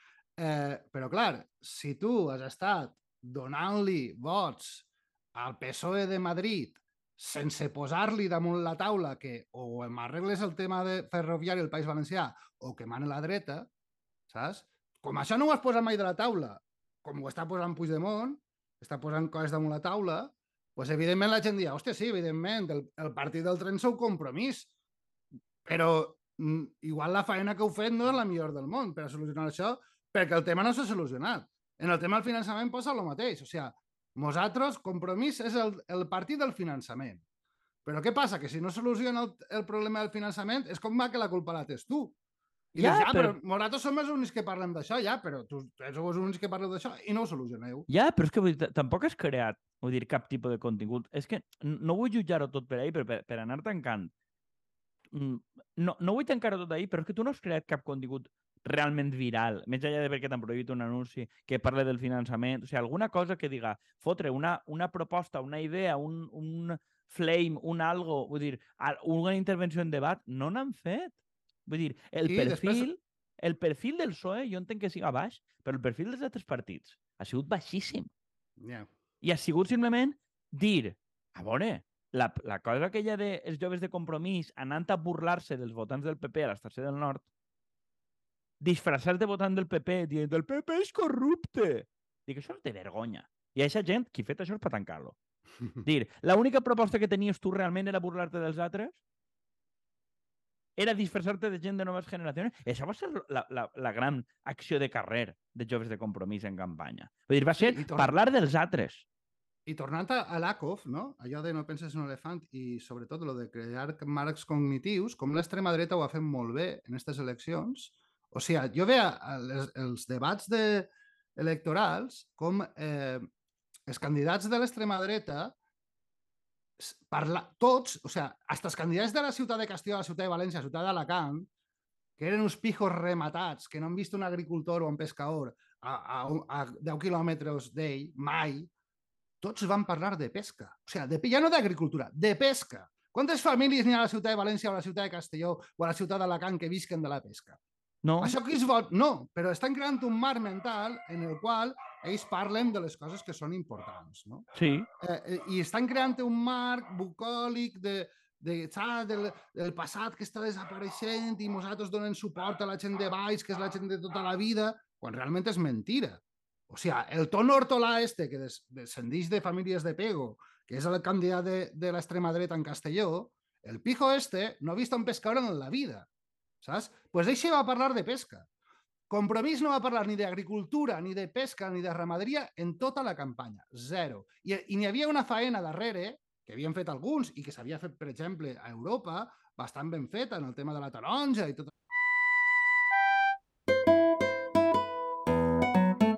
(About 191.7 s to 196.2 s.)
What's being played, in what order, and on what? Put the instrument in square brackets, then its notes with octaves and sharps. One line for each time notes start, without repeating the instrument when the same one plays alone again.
[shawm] B5
[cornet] G5
[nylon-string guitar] C5
E4
C5
E4
B4
E2
F#5
F#3
A3